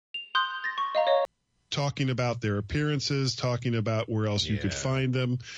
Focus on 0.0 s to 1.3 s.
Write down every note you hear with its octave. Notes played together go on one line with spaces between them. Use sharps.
F7
C6 D#6 F#6 G6
A6 A#6
C#6
D#5 F5 A#5
C#5 D#5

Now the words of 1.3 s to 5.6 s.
talking about their appearances, talking about where else you could find them.